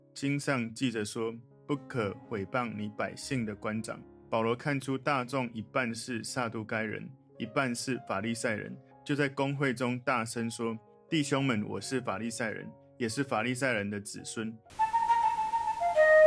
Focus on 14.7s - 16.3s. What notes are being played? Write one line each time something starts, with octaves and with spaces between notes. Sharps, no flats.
A5
A#5
A#5
A5
A5
A#5
A5
F5
D#5